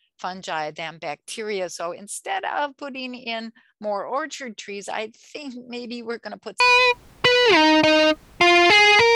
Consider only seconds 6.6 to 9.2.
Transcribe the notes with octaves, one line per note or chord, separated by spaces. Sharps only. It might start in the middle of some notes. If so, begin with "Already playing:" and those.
Already playing: B4
B4
D#4
D#4
F4
G#4
A#4